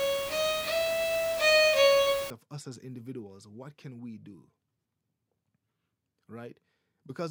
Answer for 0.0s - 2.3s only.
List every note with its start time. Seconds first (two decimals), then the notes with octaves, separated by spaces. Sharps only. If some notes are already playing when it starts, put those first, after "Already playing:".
Already playing: C#5
0.30 D#5
0.66 E5
1.38 D#5
1.75 C#5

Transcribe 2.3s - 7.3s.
of us as individuals. What can we do? Right? Because